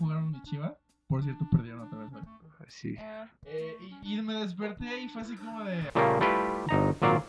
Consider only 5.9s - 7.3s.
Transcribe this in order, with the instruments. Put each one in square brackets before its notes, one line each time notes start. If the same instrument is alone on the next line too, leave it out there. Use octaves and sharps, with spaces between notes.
[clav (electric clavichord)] A#2 C#3 G3 A3 A#3
G3 A3 E4 F4 G4 B4
G1 D#4 A#5
G#1 A#2 F#3 D5 F5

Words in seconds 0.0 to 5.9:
jugaron mi chiva. Por cierto, perdieron otra vez hoy. Sí. Eh, y, y me desperté y fue así como de,